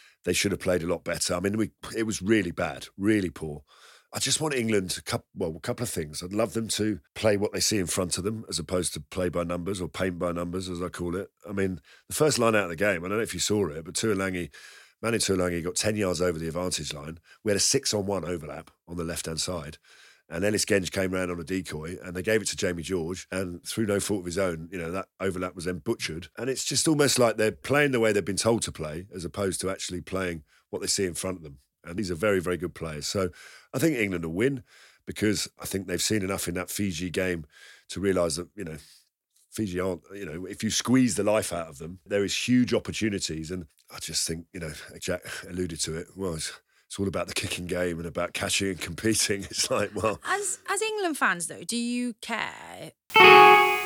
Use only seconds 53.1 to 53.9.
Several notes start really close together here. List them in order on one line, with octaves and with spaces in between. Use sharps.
A4 F#4 G#4